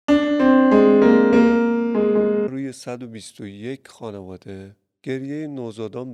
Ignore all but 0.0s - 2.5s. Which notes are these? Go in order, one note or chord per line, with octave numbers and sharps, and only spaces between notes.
D4
C4
G#3
A#3
A#3
G#3
G#3